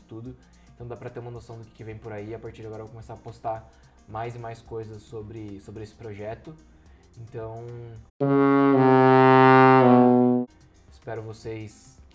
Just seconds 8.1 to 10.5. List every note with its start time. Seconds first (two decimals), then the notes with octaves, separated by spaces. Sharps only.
8.21 C#3
8.75 C3
9.83 B2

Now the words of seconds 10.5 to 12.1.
espero vocês